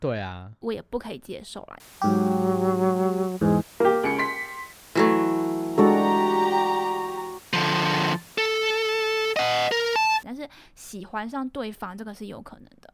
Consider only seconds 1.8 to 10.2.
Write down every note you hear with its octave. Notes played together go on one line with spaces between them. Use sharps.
G#2 F#3 G4
E2 G#2 G#3
A#3 G4
C#2 C#4 C#7
C6 B6
E3 F#3 A3
G#3 D4 F#4 G4 A4 C#5 D5 A#5
D3 F3
A4
D#5 F#5
A#4
A5